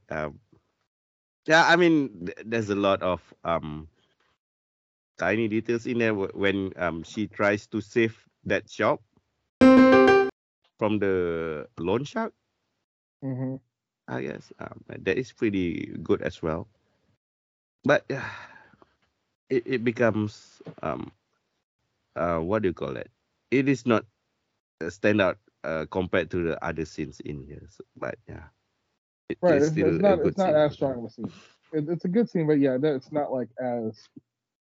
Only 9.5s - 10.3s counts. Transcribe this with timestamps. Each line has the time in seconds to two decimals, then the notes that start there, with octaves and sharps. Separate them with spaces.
9.61 C4
9.77 C4
9.92 G4
10.07 G4